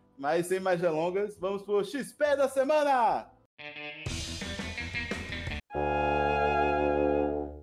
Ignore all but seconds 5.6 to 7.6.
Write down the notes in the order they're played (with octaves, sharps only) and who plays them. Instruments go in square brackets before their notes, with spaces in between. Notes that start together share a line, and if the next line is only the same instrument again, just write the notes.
[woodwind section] D2 [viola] F5 G#5